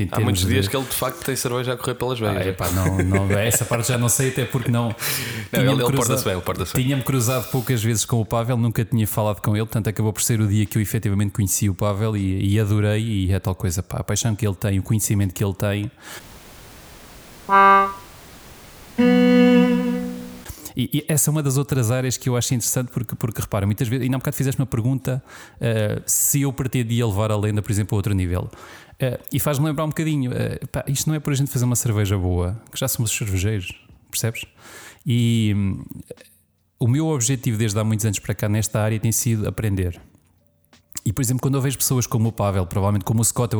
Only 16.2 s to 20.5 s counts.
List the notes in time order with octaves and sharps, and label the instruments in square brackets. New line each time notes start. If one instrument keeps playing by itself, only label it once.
[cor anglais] G3
[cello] F#3 B3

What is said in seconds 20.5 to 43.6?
E, e, essa é uma das outras áreas que eu acho interessante, porque, porque repara, muitas vezes, ainda há um bocado fizeste uma pergunta uh, se eu pretendia levar a lenda, por exemplo, a outro nível. Uh, e faz-me lembrar um bocadinho, uh, pá, isto não é por a gente fazer uma cerveja boa, que já somos cervejeiros, percebes? E um, o meu objetivo desde há muitos anos para cá nesta área tem sido aprender. E, por exemplo, quando eu vejo pessoas como o Pavel, provavelmente como o Scott, eu